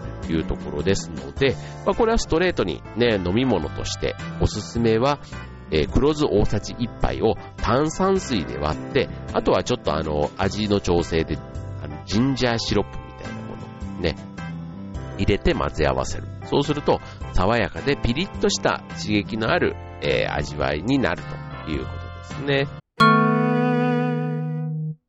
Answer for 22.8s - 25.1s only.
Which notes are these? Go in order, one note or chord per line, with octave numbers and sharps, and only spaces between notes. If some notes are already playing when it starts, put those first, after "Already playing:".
D#3 A3 B3 C#6 F6